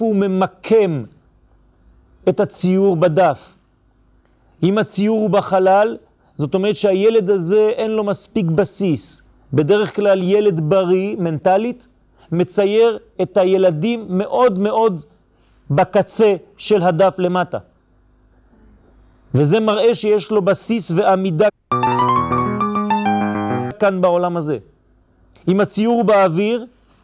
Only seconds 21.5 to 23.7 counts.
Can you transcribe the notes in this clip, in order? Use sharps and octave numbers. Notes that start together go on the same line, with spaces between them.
B2 D6
A5
B2 A#5
B2 B5
C6
E2 C#6
B2 D6
C#6
G#3
G#3 D6
G#3 D6
G#3 A5
G#2 G5
G#2
G#2
B2